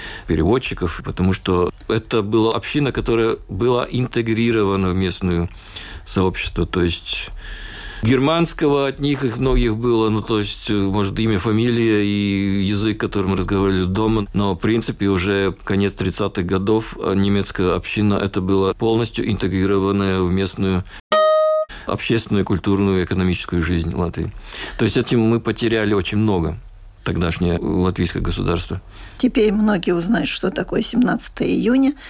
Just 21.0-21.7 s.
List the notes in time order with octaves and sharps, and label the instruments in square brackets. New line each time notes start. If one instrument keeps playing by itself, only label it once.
[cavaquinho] D#5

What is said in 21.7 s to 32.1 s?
общественную, культурную и экономическую жизнь Латвии. То есть этим мы потеряли очень много тогдашнее латвийское государство. Теперь многие узнают, что такое 17 июня